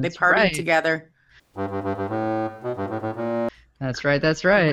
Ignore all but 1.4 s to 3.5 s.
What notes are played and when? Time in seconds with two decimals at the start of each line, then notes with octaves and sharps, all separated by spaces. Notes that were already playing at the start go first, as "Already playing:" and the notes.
1.57 G2
1.70 G2
1.84 G2
1.97 G2
2.09 A2
2.63 B2
2.77 G2
2.90 A2
3.02 A2
3.16 A#2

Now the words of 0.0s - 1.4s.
They That's partied right. together.